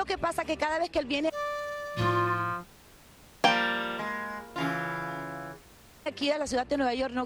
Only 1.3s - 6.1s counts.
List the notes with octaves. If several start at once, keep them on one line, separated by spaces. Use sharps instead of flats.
D5
A2 F3 E4 F4
F3 G3 A#3 G5
G#3
C#3 E3 F4